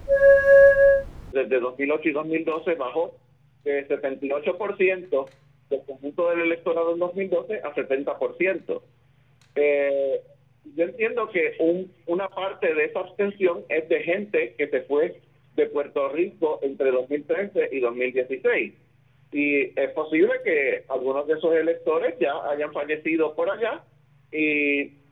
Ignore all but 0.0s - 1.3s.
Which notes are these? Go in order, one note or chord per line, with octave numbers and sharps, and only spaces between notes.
C#5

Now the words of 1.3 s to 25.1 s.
desde 2008 y 2012, bajó de 78% del conjunto del electorado en 2012 a 70%. Eh, yo entiendo que un, una parte de esa abstención es de gente que se fue de Puerto Rico entre 2013 y 2016. Y es posible que algunos de esos electores ya hayan fallecido por allá y